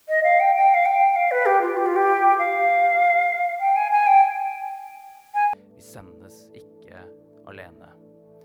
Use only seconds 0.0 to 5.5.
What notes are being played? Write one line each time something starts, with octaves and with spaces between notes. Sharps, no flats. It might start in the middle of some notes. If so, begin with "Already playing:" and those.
D#5
F5
G5
G5
F5
G5
F5
B4
G4
F4
G4
F4
G4
F5
G5
G#5
G#5
G5
G#5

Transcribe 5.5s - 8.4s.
vi sendes ikke alene.